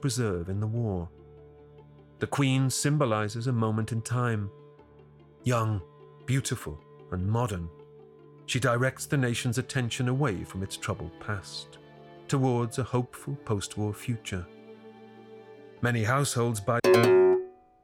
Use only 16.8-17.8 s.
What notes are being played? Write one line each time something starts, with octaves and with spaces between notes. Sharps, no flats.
F#2
A#2
F#2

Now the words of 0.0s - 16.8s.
preserve in the war. The Queen symbolizes a moment in time, young, beautiful, and modern, she directs the nation's attention away from its troubled past towards a hopeful post war future. Many households buy